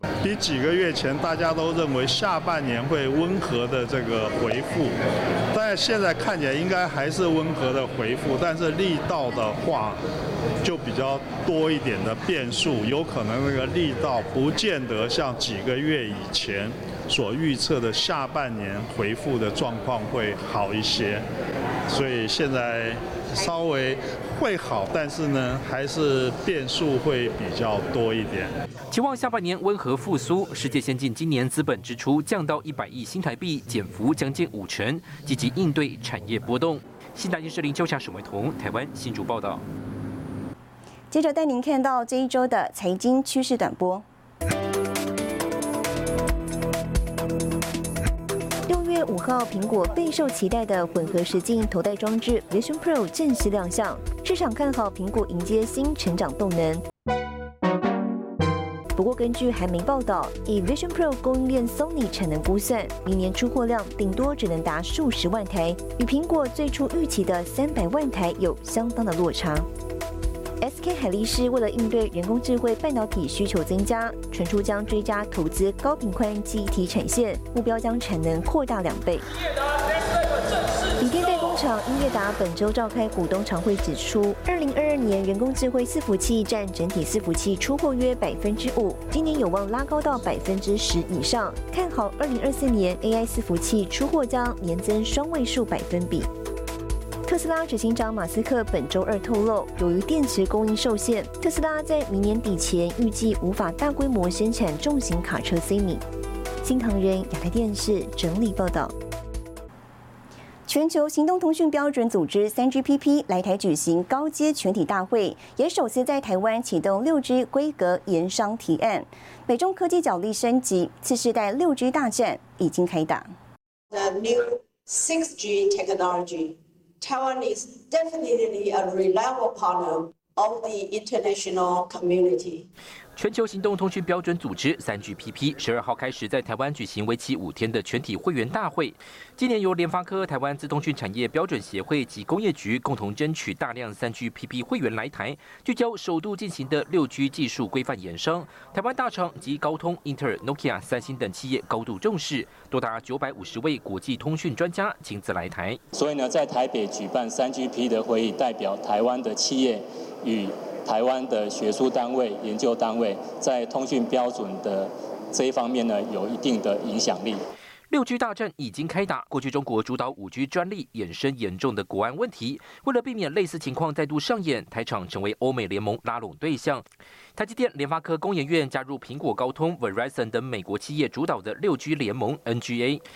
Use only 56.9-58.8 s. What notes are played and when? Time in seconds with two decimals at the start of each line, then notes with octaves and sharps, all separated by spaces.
57.06 D2 B4 F#5
57.62 F3 F#3 D#4 F#4
57.82 G3 A#3 C#4 F#4
58.39 F#2 D#3 E3 G5 C6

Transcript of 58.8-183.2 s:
不过，根据韩媒报道，以 Vision Pro 供应链 Sony 产能估算，明年出货量顶多只能达数十万台，与苹果最初预期的三百万台有相当的落差。SK 海力士为了应对人工智慧半导体需求增加，传出将追加投资高频宽记忆体产线，目标将产能扩大两倍。锂电代工厂英业达本周召开股东常会，指出，二零二二年人工智慧伺服器占整体伺服器出货约百分之五，今年有望拉高到百分之十以上，看好二零二四年 AI 伺服器出货将年增双位数百分比。特斯拉执行长马斯克本周二透露，由于电池供应受限，特斯拉在明年底前预计无法大规模生产重型卡车 C 米。新唐人亚太电视整理报道。全球行动通讯标准组织 3GPP 来台举行高阶全体大会，也首次在台湾启动 6G 规格研商提案。美中科技角力升级，次世代 6G 大战已经开打。The new 6G technology, Taiwan is definitely a reliable partner of the international community. 全球行动通讯标准组织 3GPP 十二号开始在台湾举行为期五天的全体会员大会。今年由联发科、台湾自通讯产业标准协会及工业局共同争取大量 3GPP 会员来台，聚焦首度进行的 6G 技术规范衍生。台湾大厂及高通、英特尔、Nokia、三星等企业高度重视，多达九百五十位国际通讯专家亲自来台。所以呢，在台北举办 3GP 的会议，代表台湾的企业 与。台湾的学术单位、研究单位在通讯标准的这一方面呢，有一定的影响力。六 G 大战已经开打。过去中国主导五 G 专利，衍生严重的国安问题。为了避免类似情况再度上演，台厂成为欧美联盟拉拢对象。台积电、联发科、工研院加入苹果、高通、Verizon 等美国企业主导的六 G 联盟 NGA，